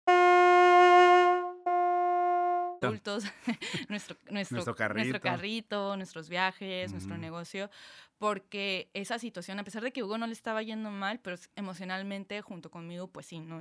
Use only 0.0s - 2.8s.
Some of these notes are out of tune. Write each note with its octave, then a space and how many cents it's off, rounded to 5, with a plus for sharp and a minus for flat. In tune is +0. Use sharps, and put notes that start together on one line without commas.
F4 +40
F4 +25